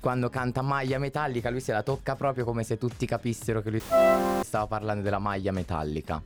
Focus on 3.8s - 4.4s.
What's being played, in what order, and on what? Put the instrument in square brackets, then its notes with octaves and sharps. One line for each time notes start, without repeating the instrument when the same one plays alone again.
[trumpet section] G3 C4 F4 E5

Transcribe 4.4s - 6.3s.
stava parlando della maglia metallica.